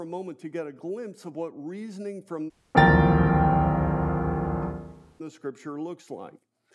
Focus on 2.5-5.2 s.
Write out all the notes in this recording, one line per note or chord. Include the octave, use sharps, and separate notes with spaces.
D1 A#1 D#2 A#4 G5 A6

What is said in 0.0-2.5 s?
a moment to get a glimpse of what reasoning from